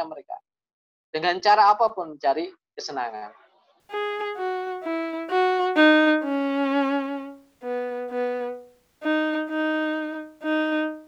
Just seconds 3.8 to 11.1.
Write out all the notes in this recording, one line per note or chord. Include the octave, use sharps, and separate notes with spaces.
G#4
F#4
E4
F#4
D#4
C#4
B3
B3
D#4
D#4
D#4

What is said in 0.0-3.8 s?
mereka. Dengan cara apa pun mencari kesenangan.